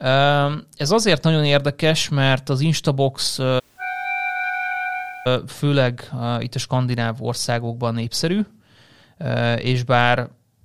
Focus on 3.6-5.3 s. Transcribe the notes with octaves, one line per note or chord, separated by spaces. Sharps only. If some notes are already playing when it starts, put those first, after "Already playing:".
F#5 G5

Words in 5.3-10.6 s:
főleg itt a skandináv országokban népszerű, és bár